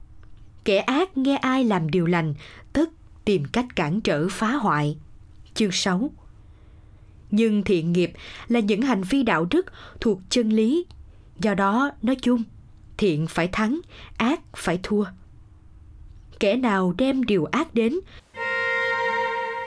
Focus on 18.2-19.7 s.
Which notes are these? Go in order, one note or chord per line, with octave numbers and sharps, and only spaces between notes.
A#4 C5